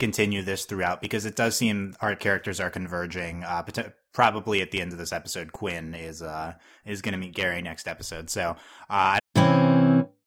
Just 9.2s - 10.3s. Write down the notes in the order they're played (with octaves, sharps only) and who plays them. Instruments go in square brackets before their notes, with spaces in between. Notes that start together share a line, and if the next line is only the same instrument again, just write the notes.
[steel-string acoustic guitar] C3 E3 C4 C#4